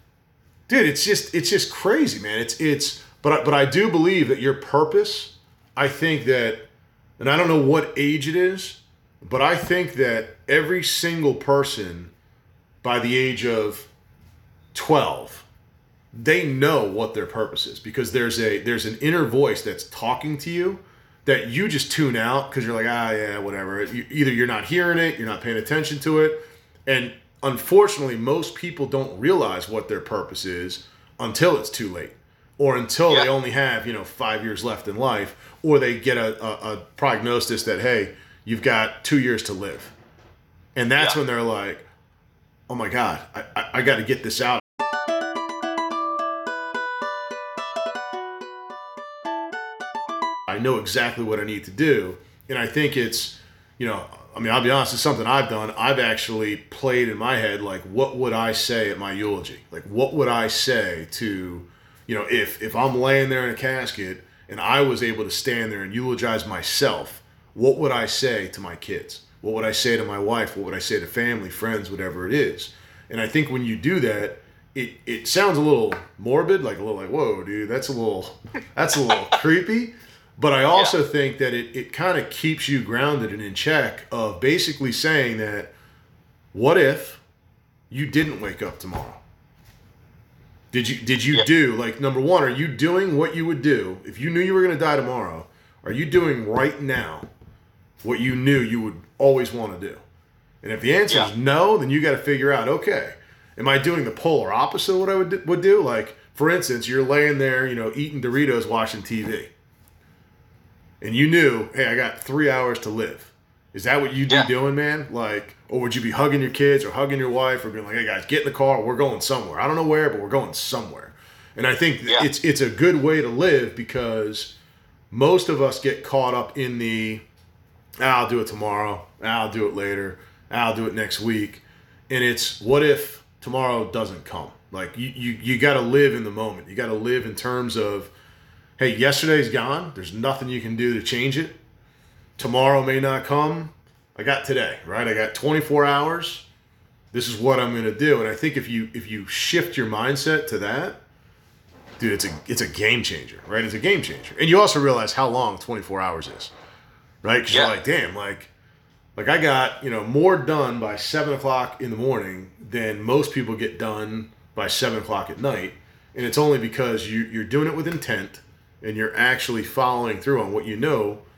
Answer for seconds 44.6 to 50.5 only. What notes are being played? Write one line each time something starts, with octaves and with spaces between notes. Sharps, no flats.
D5 A5
F#5
E4 E5
F#5
D5 B5
B5
E4 F#5
B5
D5 D6
E4
B4
B4
D5
B4
D5 E5
E5
B4
F#5
F#4
B4
D5
D5
E4 A5
A4 F#5
D5 F#5
A5
E4 D6
B5